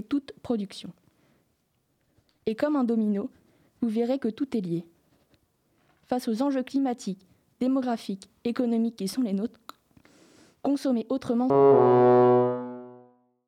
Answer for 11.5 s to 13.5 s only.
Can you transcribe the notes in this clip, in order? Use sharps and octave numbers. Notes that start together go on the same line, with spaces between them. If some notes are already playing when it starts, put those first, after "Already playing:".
Already playing: C#3
B2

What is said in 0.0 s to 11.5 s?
toute production. Et comme un domino, vous verrez que tout est lié. Face aux enjeux climatiques, démographiques, économiques qui sont les nôtres, consommer autrement